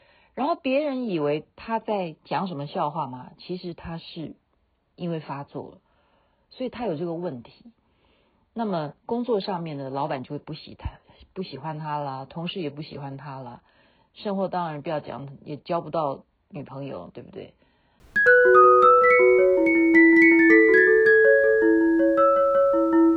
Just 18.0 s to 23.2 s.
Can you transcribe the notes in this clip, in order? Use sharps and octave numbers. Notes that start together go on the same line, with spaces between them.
G#6
B4 F#6
F#4
D#6
B4
B4 E6
B4 B6
C#7
F#4
C#5
E4
C#7
E4
E4 B6
E4 B6
C#7
E4
A6
A4 B6
F#4
G#6
A6
A4
A4 G#6
C#5
A4
E4
E4
C#5
C#5 E6
C#5
C#5
E4
E4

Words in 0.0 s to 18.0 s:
然后别人以为他在讲什么笑话嘛，其实他是因为发作了，所以他有这个问题。那么工作上面的老板就会不喜他，不喜欢他啦，同事也不喜欢他啦。生活当然不要讲，也交不到女朋友，对不对？